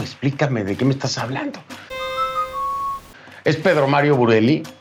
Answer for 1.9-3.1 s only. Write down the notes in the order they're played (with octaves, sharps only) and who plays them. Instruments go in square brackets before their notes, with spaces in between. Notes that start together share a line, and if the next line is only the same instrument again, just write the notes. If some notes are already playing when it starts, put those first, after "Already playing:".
Already playing: [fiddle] C5
[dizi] D#6
E6
D#6
C#6